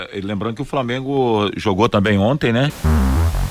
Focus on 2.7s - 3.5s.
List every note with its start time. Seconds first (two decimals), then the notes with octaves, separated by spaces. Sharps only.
2.84 D#2
2.99 C2
3.16 E2
3.33 F#1